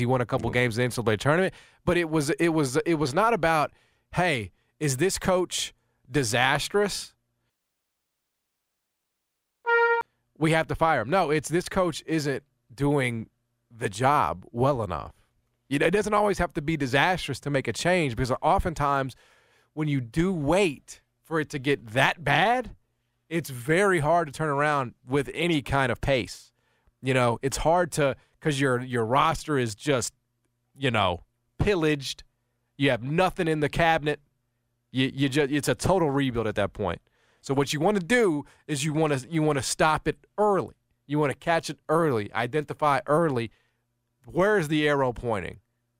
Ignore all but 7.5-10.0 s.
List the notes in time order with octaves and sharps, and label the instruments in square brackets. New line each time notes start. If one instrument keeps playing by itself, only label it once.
[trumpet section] A#4